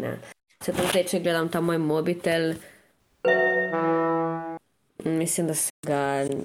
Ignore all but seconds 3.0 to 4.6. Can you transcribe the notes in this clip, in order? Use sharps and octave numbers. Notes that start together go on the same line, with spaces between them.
F#3 B4 E5
E3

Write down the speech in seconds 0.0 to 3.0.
Ne. Se to zdaj, če gledam ta moj mobitel,